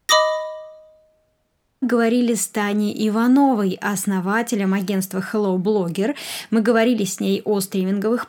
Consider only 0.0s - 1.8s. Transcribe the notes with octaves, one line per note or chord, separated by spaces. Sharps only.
D#5 B5 D6 D#6 A#6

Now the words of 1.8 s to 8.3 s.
говорили с Таней Ивановой, основателем агентства Hello Blogger. Мы говорили с ней о стриминговых